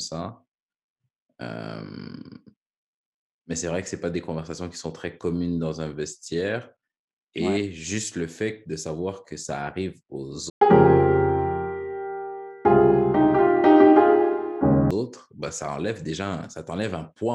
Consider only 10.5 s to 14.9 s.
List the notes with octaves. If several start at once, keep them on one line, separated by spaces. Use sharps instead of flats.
G#4
F2 C#3 F3 G4 A#4
C#2 C3 G3 F4 G#4
D#4 G4
G4
F4
D#4 G4
D#4 G4
F4 G#4
D#2 C#3 G#3 C#4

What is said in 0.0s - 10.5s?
ça. Euh, mais c'est vrai que ce pas des conversations qui sont très communes dans un vestiaire. Et juste le fait de savoir que ça arrive aux